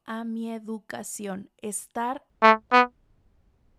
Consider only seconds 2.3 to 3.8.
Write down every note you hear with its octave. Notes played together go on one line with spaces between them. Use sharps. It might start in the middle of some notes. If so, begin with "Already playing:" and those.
A3
B3